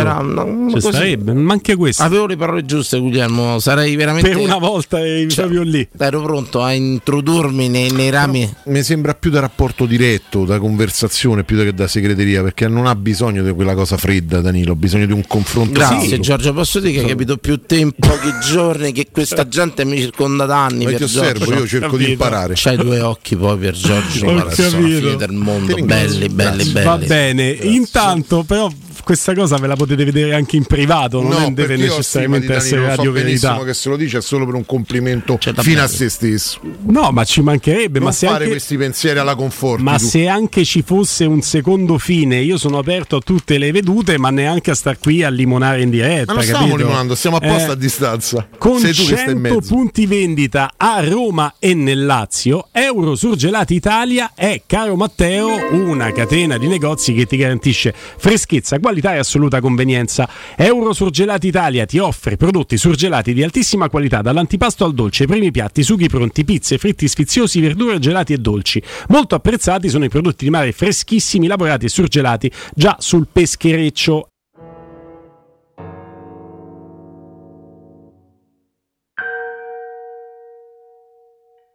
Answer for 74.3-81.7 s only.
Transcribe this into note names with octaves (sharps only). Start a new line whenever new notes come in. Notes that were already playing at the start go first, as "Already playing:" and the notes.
A#1 D#2 D3 E3
A1 F#2
A#4 F#5 F#6 G6